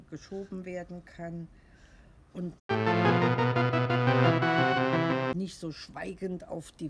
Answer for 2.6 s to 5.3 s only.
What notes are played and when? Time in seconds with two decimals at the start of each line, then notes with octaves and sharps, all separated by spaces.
2.69 A2 G4
2.86 F3 A4
3.05 B2 G#4
3.22 B2 A#4
3.38 B2 A#4
3.55 B2 F4
3.73 B2 E4
3.89 B2 F4
4.06 C3 G4
4.24 E3 F4
4.42 E3 F#4
4.58 C3
4.76 C3
4.93 E3
5.10 C3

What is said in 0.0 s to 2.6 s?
geschoben werden kann. Und